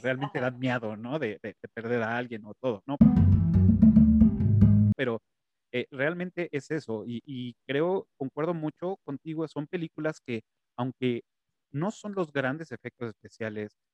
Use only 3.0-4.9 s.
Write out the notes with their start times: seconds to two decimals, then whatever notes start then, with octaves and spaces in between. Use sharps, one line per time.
3.01 B3
3.16 F#1
3.32 E3
3.54 F#2
3.68 B1
3.82 D2
3.96 D2
4.20 C3
4.40 G#1
4.61 G#2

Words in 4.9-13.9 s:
Pero eh, realmente es eso y, y, creo, concuerdo mucho contigo, son películas que, aunque no son los grandes efectos especiales,